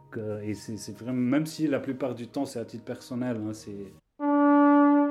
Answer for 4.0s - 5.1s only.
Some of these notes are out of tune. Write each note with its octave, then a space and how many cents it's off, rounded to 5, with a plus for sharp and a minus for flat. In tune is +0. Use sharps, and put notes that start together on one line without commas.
D4 -30